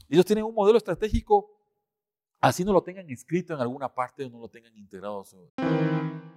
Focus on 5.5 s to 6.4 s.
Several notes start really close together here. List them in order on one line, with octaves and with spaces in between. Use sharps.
C4 E3 D#3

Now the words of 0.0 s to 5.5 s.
Ellos tienen un modelo estratégico, así no lo tengan escrito en alguna parte o no lo tengan integrado a su,